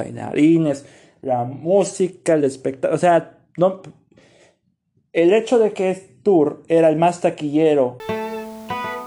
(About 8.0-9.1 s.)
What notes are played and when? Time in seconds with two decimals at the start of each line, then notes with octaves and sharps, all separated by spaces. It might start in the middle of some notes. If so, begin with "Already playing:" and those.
Already playing: A4
8.09 A3
8.70 B3 B4
8.84 A3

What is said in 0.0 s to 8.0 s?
bailarines, la música, el espectáculo. O sea, no, el hecho de que este tour era el más taquillero,